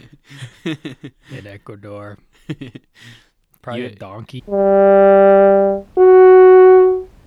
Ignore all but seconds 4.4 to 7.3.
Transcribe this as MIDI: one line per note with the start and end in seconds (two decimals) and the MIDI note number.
4.50 5.76 55
5.99 7.00 66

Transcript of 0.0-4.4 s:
in Ecuador. Probably a donkey.